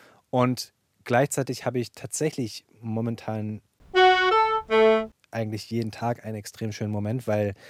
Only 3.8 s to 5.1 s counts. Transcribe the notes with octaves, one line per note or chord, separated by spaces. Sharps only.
F#4
A4
A3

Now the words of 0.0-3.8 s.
und gleichzeitig habe ich tatsächlich momentan